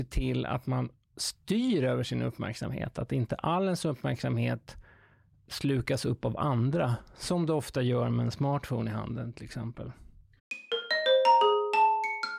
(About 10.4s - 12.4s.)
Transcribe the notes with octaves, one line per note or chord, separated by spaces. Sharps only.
D#7
A#4
D#5
C5
A#5
G#4
A5
C#7
F6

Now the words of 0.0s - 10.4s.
till att man styr över sin uppmärksamhet. Att inte all ens uppmärksamhet slukas upp av andra, som det ofta gör med en smartphone i handen till exempel.